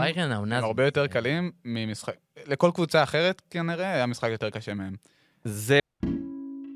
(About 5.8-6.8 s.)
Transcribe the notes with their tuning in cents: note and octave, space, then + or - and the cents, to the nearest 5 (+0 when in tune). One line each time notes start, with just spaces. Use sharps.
C#4 -20 E4 +0